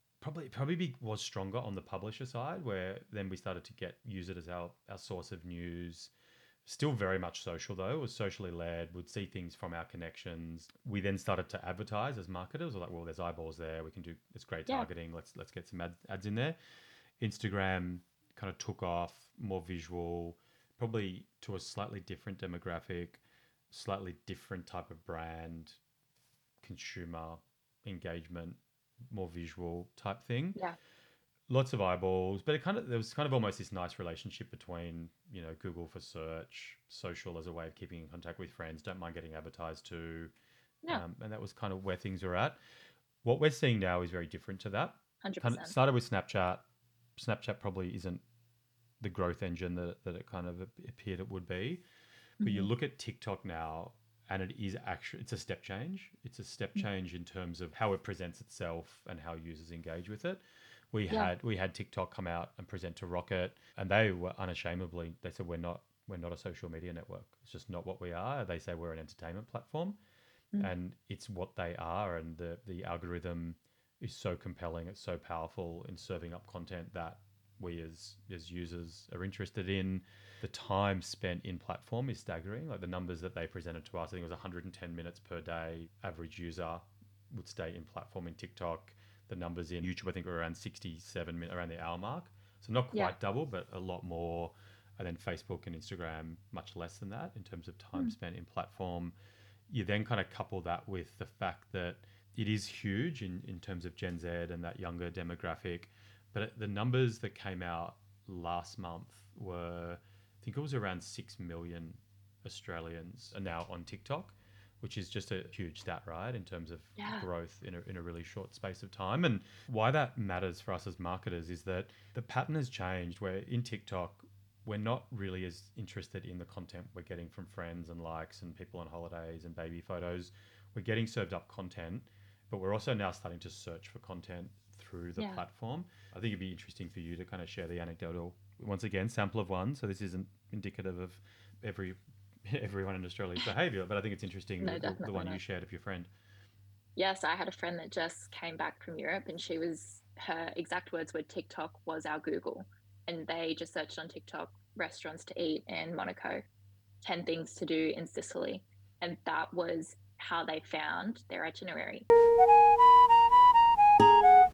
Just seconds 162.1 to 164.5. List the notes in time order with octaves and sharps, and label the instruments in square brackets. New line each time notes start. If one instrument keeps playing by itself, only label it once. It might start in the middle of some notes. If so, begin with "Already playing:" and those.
Already playing: [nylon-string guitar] A#4
[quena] F#5
G#5
B5
A#5
B5
A#5
G#5
[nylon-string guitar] G#4 [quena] A#5
[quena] F#5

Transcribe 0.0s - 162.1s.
Probably probably be, was stronger on the publisher side, where then we started to get use it as our our source of news. Still very much social though. It was socially led. Would see things from our connections. We then started to advertise as marketers. We're like, well, there's eyeballs there. We can do. It's great Yeah. targeting. Let's let's get some ad, ads in there. Instagram kind of took off, more visual, probably to a slightly different demographic, slightly different type of brand, consumer engagement, more visual type thing Yeah. Lots of eyeballs, but it kind of there was kind of almost this nice relationship between you know Google for search, social as a way of keeping in contact with friends. Don't mind getting advertised to, Yeah. um, and that was kind of where things were at. What we're seeing now is very different to that. Hundred percent. started with Snapchat. Snapchat probably isn't the growth engine that, that it kind of appeared it would be. But you look at TikTok now, and it is actually it's a step change. It's a step change in terms of how it presents itself and how users engage with it. We Yeah. had we had TikTok come out and present to Rocket, and they were unashamedly they said we're not we're not a social media network. It's just not what we are. They say we're an entertainment platform, mm. and it's what they are. And the the algorithm is so compelling. It's so powerful in serving up content that we as as users are interested in. The time spent in platform is staggering. Like the numbers that they presented to us, I think it was 110 minutes per day. Average user would stay in platform in TikTok. The numbers in YouTube, I think, were around 67 minutes, around the hour mark. So not quite Yeah. double, but a lot more. And then Facebook and Instagram, much less than that in terms of time hmm. spent in platform. You then kind of couple that with the fact that it is huge in, in terms of Gen Z and that younger demographic. But the numbers that came out last month were, I think it was around 6 million Australians are now on TikTok, which is just a huge stat, right? In terms of Yeah. growth in a, in a really short space of time. And why that matters for us as marketers is that the pattern has changed where in TikTok, we're not really as interested in the content we're getting from friends and likes and people on holidays and baby photos. We're getting served up content, but we're also now starting to search for content through the Yeah. platform. I think it'd be interesting for you to kind of share the anecdotal once again sample of one. So this isn't indicative of every everyone in Australia's behaviour, but I think it's interesting No, the, the, one not. you shared of your friend. Yes, I had a friend that just came back from Europe and she was, her exact words were TikTok was our Google. And they just searched on TikTok restaurants to eat in Monaco, 10 things to do in Sicily. And that was how they found their itinerary.